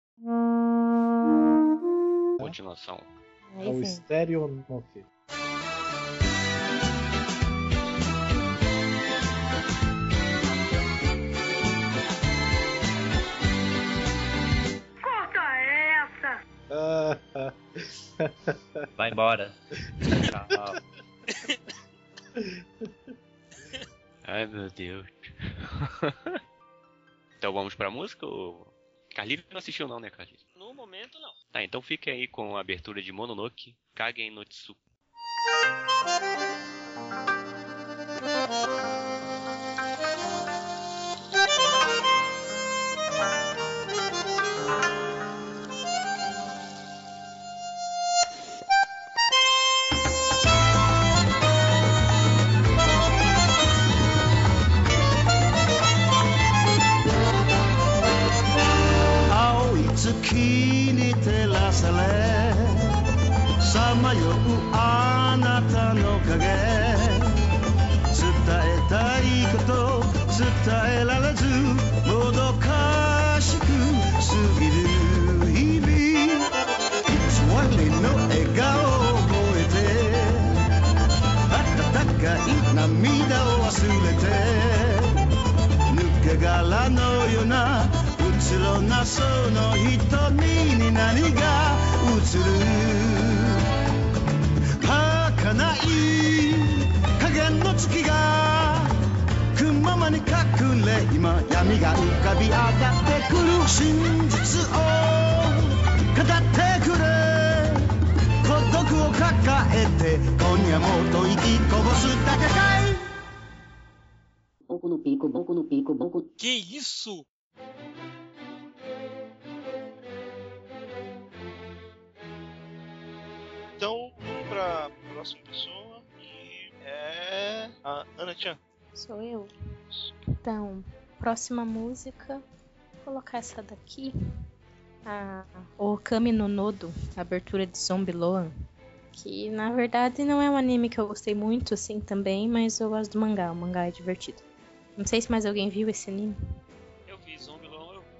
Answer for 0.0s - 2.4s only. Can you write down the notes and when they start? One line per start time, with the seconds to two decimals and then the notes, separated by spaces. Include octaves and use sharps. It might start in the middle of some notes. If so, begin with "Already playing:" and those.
0.20 A#3
1.22 D#4
1.81 F4